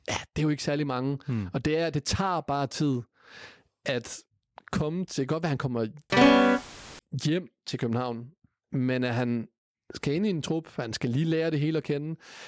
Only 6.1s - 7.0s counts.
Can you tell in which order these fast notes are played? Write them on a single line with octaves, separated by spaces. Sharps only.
G3 B3 C#4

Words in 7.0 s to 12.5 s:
hjem til København, men at han skal ind i en trup, han skal lige lære det hele at kende.